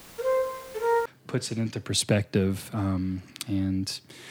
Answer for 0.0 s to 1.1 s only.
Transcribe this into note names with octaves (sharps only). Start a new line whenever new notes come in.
A#4
C5
A4
A#4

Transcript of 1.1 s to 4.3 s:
puts it into perspective. Um, and